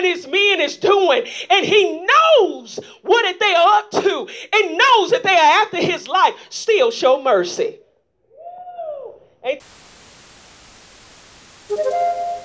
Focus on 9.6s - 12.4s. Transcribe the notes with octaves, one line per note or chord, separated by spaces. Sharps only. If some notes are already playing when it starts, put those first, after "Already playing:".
G#4
D#5
C5
F5